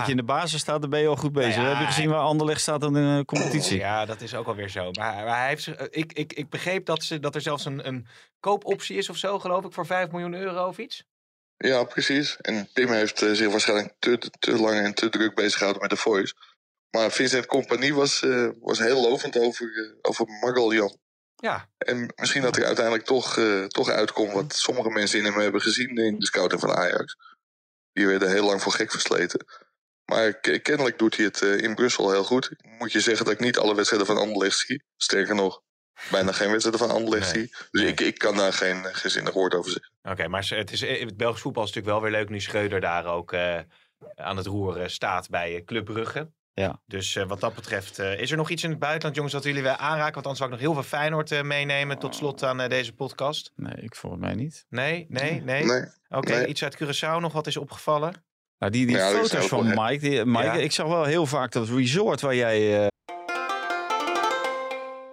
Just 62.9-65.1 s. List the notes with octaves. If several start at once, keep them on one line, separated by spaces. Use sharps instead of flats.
F3
F4
C4
G4
F3
F4
C4 A4
D4
F4
F3 G4
A4
C5
C4
C4